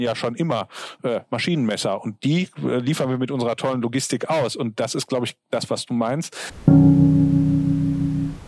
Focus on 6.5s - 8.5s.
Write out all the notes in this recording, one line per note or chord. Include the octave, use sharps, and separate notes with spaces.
F#2 B2 D3 D#3 F#3 C#4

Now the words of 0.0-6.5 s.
ja schon immer äh, Maschinenmesser und die äh, liefern wir mit unserer tollen Logistik aus. Und das ist, glaube ich, das, was du meinst,